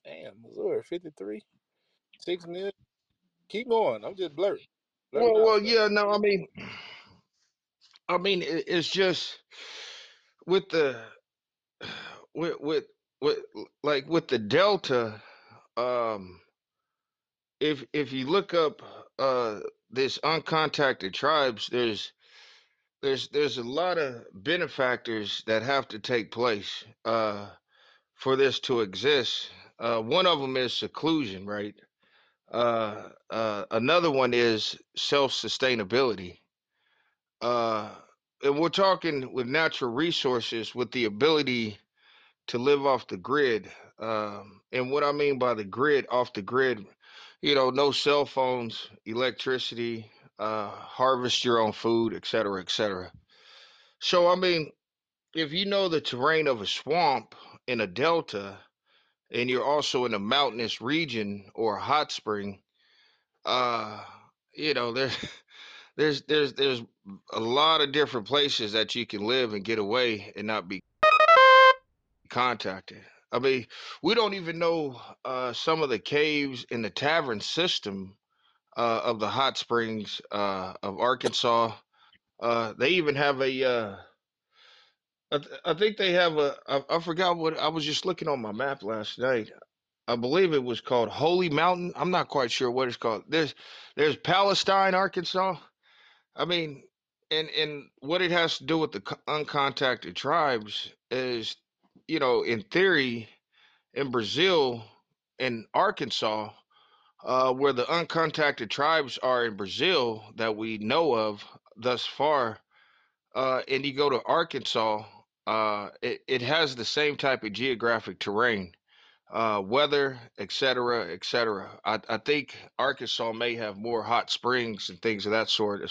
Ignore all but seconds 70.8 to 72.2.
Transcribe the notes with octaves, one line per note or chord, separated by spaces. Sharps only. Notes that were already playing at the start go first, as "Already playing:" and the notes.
D#5
D#6
D#5
E5
C5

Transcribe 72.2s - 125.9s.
contacted. I mean, we don't even know uh, some of the caves in the cavern system uh, of the hot springs uh, of Arkansas. Uh, they even have a. Uh, I, th- I think they have a. I, I forgot what I was just looking on my map last night. I believe it was called Holy Mountain. I'm not quite sure what it's called. There's there's Palestine, Arkansas. I mean, and and what it has to do with the uncontacted tribes is, you know, in theory, in Brazil, in Arkansas, uh, where the uncontacted tribes are in Brazil that we know of thus far, uh, and you go to Arkansas, uh, it, it has the same type of geographic terrain, uh, weather, et cetera, et cetera. I, I think Arkansas may have more hot springs and things of that sort as